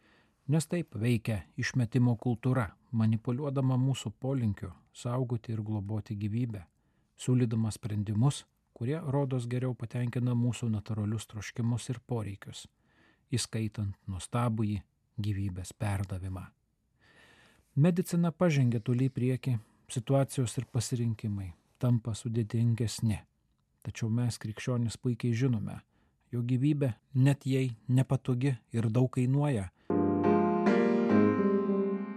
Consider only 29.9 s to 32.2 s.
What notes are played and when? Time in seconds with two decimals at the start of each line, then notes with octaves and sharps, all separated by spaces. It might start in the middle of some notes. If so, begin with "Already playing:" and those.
Already playing: G2 F3 G3 G#3 A#3
30.24 F3 G#3
30.66 G3 A#3
31.09 G#2 G#3 C4
31.38 G3
31.67 G3